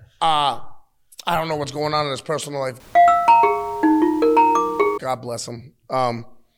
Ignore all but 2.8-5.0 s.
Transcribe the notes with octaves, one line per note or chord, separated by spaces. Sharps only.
F5
E6
A#5
G#4
D#4
F4
A#4
A#5
D6
G#4